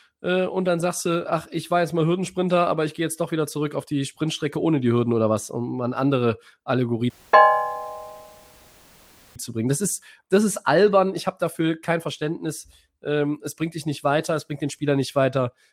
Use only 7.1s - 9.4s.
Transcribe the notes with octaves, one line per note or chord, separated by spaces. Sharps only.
B4 D5 D#5 G5 G#5 C6